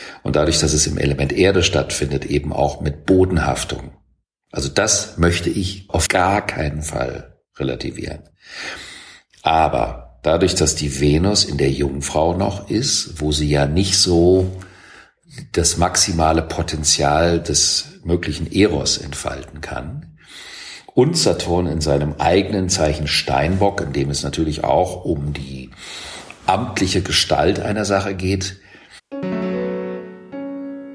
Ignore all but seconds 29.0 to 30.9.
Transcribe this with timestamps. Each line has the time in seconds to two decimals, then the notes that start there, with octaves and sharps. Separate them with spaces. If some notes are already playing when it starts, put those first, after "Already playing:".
29.12 C#4
29.23 F#3
29.32 A3
29.42 F#3
29.52 B3
30.32 C#4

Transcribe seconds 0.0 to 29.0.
Und dadurch, dass es im Element Erde stattfindet, eben auch mit Bodenhaftung. Also das möchte ich auf gar keinen Fall relativieren. Aber dadurch, dass die Venus in der Jungfrau noch ist, wo sie ja nicht so das maximale Potenzial des möglichen Eros entfalten kann, und Saturn in seinem eigenen Zeichen Steinbock, in dem es natürlich auch um die amtliche Gestalt einer Sache geht,